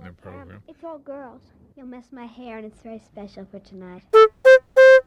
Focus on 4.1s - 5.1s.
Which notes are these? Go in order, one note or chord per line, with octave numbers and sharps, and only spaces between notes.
A4
C5
C5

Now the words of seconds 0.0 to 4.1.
the program. It's all girls. You'll miss my hair, and it's very special for tonight.